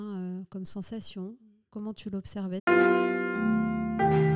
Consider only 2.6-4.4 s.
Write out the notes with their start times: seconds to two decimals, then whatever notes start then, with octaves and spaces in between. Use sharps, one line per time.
2.67 F#3 B3 E4 F4 G4 B4
3.34 D#2 D#3 F#3 A3
3.98 E2 C3 D#3 G4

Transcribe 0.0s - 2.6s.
euh, comme sensation? Comment tu l'observais